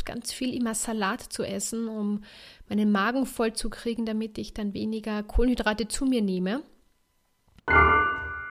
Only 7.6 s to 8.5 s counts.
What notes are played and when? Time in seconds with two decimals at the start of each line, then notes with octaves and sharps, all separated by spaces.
7.68 F#6
7.70 C7
7.73 F6
7.75 D6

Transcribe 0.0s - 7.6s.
ganz viel immer Salat zu essen, um meinen Magen voll zu kriegen, damit ich dann weniger Kohlenhydrate zu mir nehme.